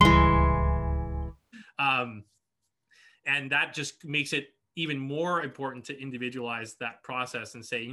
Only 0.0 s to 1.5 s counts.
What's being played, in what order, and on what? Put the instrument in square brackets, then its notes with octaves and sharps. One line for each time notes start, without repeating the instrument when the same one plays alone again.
[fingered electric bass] D1 C#2 G3 [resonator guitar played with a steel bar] E3 G#3 [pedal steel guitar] C6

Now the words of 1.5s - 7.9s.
Um, and that just makes it even more important to individualize that process and say, you